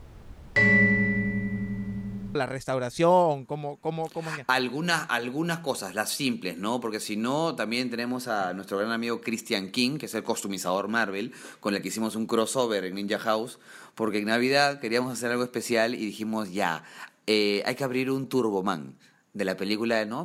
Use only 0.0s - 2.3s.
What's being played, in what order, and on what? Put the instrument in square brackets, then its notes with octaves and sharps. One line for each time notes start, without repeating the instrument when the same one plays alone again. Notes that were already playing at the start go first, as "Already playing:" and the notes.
[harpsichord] C#2 D4 C#5 [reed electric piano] A2 G3 [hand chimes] B6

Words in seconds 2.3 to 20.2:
la restauración, ¿cómo? cómo, cómo... Algunas, algunas cosas, las simples, ¿no? Porque si no, también tenemos a nuestro gran amigo Christian King, que es el costumizador Marvel, con el que hicimos un crossover en Ninja House, porque en Navidad queríamos hacer algo especial y dijimos, ya, eh, hay que abrir un Turboman de la película, ¿no?